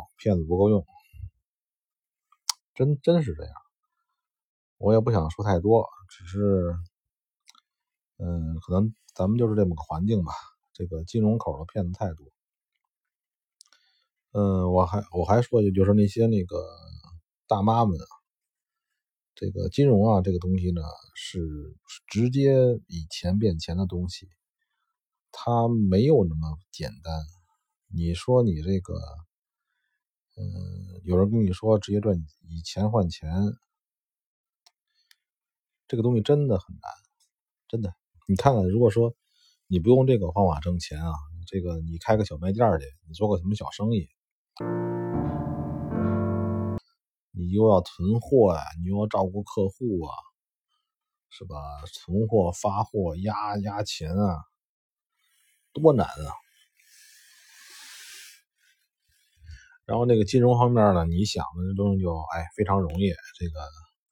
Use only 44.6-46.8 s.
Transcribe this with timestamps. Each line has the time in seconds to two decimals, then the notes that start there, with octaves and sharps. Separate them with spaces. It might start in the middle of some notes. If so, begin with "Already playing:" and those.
Already playing: A#2 F3 A#3 D4 A4
45.13 F1 D#2 D3
45.91 G2 F3 A3